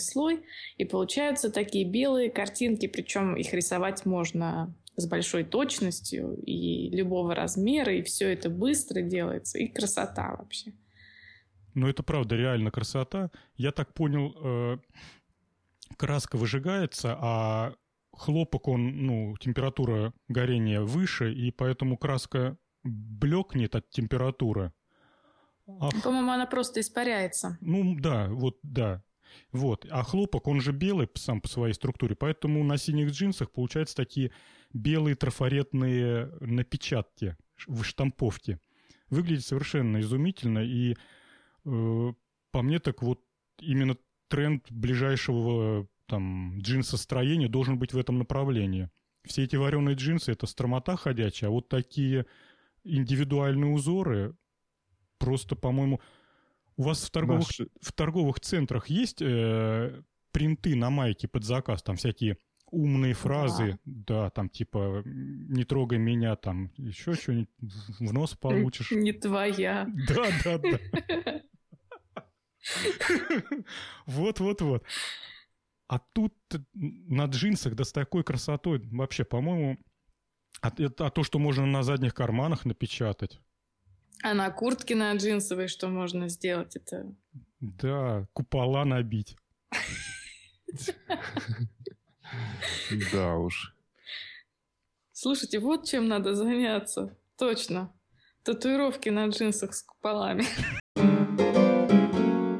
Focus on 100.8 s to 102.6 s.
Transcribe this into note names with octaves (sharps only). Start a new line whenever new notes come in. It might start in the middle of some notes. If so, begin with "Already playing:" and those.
D3 D#3 G3 G#3 D4 D#4
D4 F4 G#4 A#4 C5
F3 G3 B3 F4 C5 D5
C#3 G3 G#3 E4
F#3 A3 A#3 C#4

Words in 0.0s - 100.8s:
слой, и получаются такие белые картинки, причем их рисовать можно с большой точностью и любого размера, и все это быстро делается, и красота вообще. Ну, это правда, реально красота. Я так понял, э, краска выжигается, а хлопок, он, ну, температура горения выше, и поэтому краска блекнет от температуры. А... По-моему, она просто испаряется. Ну, да, вот, да. Вот. А хлопок, он же белый сам по своей структуре, поэтому на синих джинсах получаются такие белые трафаретные напечатки в штамповке. Выглядит совершенно изумительно, и по мне так вот именно тренд ближайшего там джинсостроения должен быть в этом направлении. Все эти вареные джинсы— это стромота ходячая, а вот такие индивидуальные узоры просто, по-моему, у вас в торговых, Наши... в торговых центрах есть э, принты на майке под заказ, там всякие умные фразы, да. да, там типа «не трогай меня», там еще что-нибудь в нос получишь. Не твоя. Да, да, да. Вот-вот-вот. А тут на джинсах, да с такой красотой, вообще, по-моему, а, а то, что можно на задних карманах напечатать, а на куртке на джинсовой что можно сделать? Это... Да, купола набить. Да уж. Слушайте, вот чем надо заняться. Точно. Татуировки на джинсах с куполами.